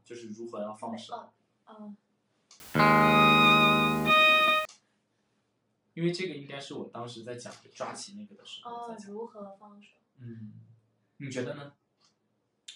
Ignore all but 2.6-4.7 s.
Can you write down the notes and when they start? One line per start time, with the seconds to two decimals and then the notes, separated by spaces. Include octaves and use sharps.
2.75 D#2 G#3
3.07 D#6
4.07 D#5 D#6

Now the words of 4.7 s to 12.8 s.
因为这个应该是我当时在讲抓起那个的时候哦。如何放手？嗯，你觉得呢？